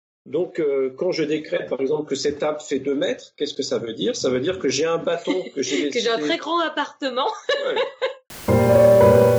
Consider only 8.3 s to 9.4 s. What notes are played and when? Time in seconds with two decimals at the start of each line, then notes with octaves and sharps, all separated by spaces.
8.48 A#2 G3 C5
8.69 D5
8.73 C#5
9.01 A#2 G3 B4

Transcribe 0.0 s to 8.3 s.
Donc, euh, quand je décrète, par exemple, que cette table fait 2 mètres, qu'est-ce que ça veut dire? Ça veut dire que j'ai un bâton que j'ai que j'ai un très grand appartement.